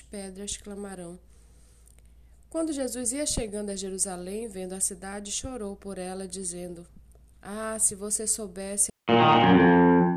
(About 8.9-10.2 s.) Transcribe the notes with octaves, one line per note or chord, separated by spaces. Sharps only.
A#2
D#3
A#2
F#2
F2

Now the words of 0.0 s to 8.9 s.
pedras clamarão. Quando Jesus ia chegando a Jerusalém, vendo a cidade, chorou por ela, dizendo: Ah, se você soubesse